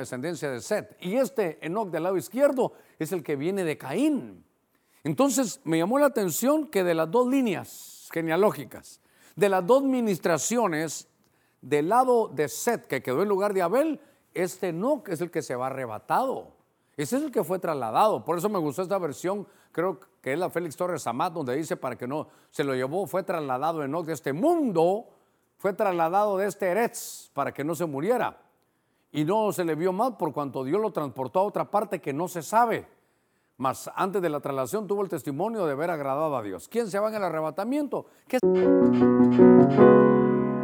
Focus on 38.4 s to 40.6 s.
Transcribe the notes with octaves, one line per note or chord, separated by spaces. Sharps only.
F#3
C#4 B4
B2
B3 F#4
B2
F#3 B3
C#3
G#3 B3 F#4 B4